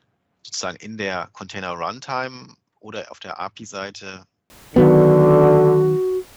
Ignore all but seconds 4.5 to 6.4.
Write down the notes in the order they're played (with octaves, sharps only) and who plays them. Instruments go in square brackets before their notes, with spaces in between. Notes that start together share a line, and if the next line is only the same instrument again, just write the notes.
[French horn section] D3 [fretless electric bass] D#3 F#3 B3 [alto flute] F#4